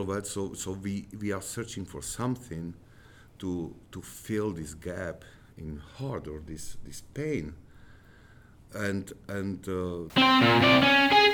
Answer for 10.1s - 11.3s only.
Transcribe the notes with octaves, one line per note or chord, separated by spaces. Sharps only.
C4 C5
A#2
C3 D5
C#4
G#4 G#5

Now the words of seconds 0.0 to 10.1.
that so so we we are searching for something to to fill this gap in heart or this this pain and and uh,